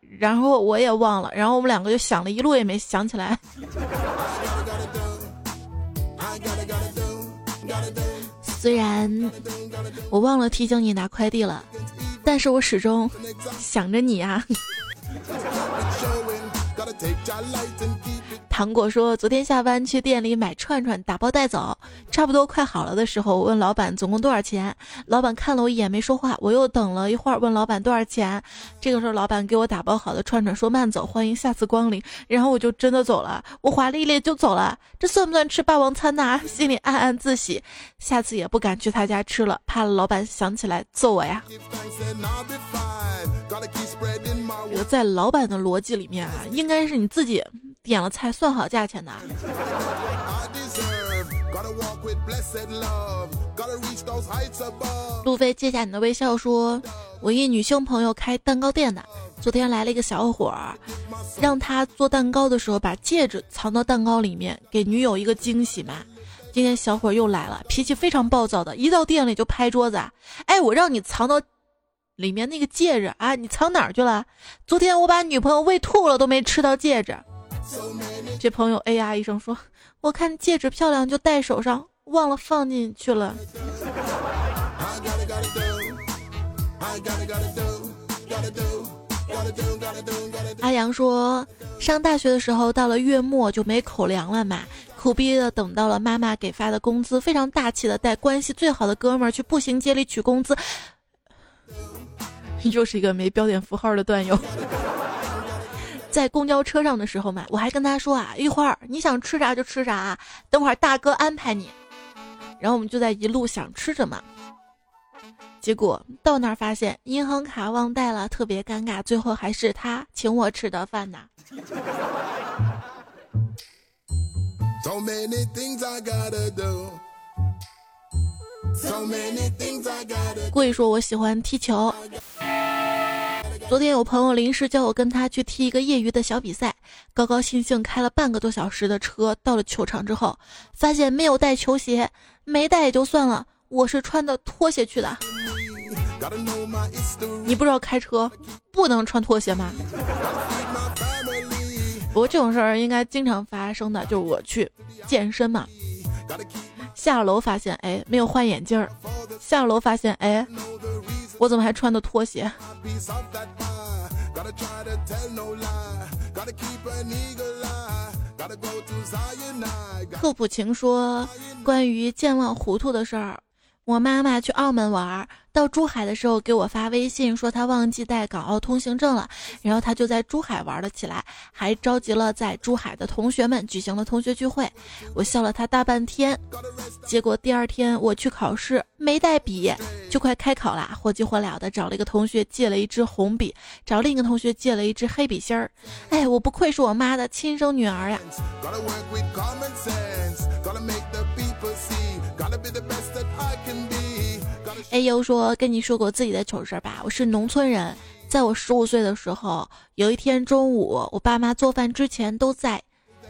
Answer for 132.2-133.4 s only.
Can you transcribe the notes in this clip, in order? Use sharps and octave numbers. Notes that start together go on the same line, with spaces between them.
A3 C#4 F4 E5 A5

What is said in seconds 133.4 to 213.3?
昨天有朋友临时叫我跟他去踢一个业余的小比赛，高高兴兴开了半个多小时的车，到了球场之后，发现没有带球鞋，没带也就算了，我是穿的拖鞋去的。你不知道开车不能穿拖鞋吗？不过这种事儿应该经常发生的，就是我去健身嘛。”下了楼发现，哎，没有换眼镜儿。下了楼发现，哎，我怎么还穿的拖鞋？贺普晴说，关于健忘糊涂的事儿。我妈妈去澳门玩，到珠海的时候给我发微信说她忘记带港澳通行证了，然后她就在珠海玩了起来，还召集了在珠海的同学们举行了同学聚会。我笑了她大半天，结果第二天我去考试没带笔，就快开考了，火急火燎的找了一个同学借了一支红笔，找另一个同学借了一支黑笔芯儿。哎，我不愧是我妈的亲生女儿呀！哎呦，说跟你说过自己的糗事吧。我是农村人，在我十五岁的时候，有一天中午，我爸妈做饭之前都在